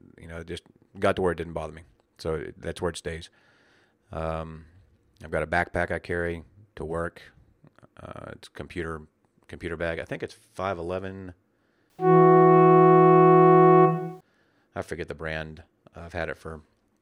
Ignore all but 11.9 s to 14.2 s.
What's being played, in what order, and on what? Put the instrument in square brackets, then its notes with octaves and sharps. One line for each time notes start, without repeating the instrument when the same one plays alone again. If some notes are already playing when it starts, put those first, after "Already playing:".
[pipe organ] E3 F#4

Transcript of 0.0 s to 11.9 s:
you know, it just got to where it didn't bother me. So that's where it stays. Um, I've got a backpack I carry to work. Uh, it's computer computer bag. I think it's five eleven.